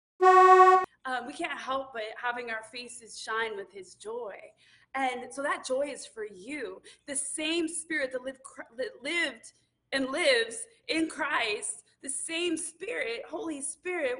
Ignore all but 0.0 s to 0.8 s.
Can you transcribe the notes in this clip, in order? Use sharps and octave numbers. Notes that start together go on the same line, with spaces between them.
F#4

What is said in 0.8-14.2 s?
um, we can't help but having our faces shine with his joy. And so that joy is for you. The same spirit that lived, that lived and lives in Christ, the same spirit, Holy Spirit,